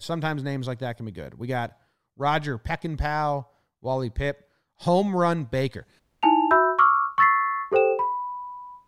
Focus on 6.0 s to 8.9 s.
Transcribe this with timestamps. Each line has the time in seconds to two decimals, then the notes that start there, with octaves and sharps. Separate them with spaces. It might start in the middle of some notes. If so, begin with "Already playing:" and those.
6.23 D#4 E4 G#5 A5 F7
6.51 F#4 E5 B5 E6 G6
6.79 C#6 D6 E6 F6
7.18 C#6 E6 A6 B6 C7
7.72 G4 A4 C5 G5 E7
7.99 B5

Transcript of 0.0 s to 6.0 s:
sometimes names like that can be good. We got Roger Peckinpaugh, Wally Pipp, Home Run Baker.